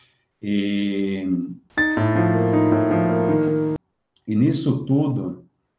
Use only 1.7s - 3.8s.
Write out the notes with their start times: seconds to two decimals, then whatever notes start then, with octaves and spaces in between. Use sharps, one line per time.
1.77 D#4 A6
1.97 A2
2.16 F3
2.34 A#3
2.53 D#4
2.72 A2
2.91 F3
3.10 A#3
3.29 D#3
3.47 D#3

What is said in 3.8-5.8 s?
e nisso tudo,